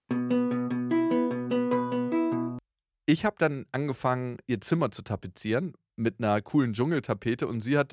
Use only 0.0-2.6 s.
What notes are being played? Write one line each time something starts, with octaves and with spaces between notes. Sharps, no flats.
B2
B3
B2
B2
E4
B3
B2
B3
B2 B4
B3
E4
B2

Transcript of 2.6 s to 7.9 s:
Ich habe dann angefangen, ihr Zimmer zu tapezieren mit einer coolen Dschungeltapete und sie hat